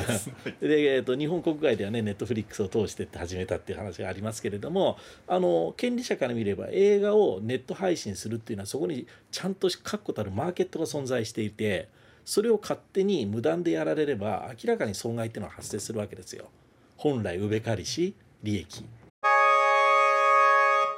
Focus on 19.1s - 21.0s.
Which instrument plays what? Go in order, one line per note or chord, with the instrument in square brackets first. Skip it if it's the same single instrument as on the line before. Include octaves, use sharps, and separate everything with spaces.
[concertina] G#4 C#5 D#5 G#5 C#6 D#6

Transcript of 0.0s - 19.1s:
で、えーと、日本国外ではねネットフリックスを通してって始めたっていう話がありますけれどもあの権利者から見れば映画をネット配信するっていうのはそこにちゃんと確固たるマーケットが存在していてそれを勝手に無断でやられれば明らかに損害っていうのは発生するわけですよ。本来うべかりし利益、